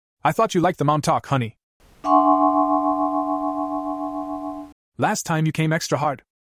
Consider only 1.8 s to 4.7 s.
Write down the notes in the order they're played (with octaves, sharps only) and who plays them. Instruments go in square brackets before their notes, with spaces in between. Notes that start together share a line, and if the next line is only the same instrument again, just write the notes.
[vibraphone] D4 E5 F#5 G#5 C6 C#6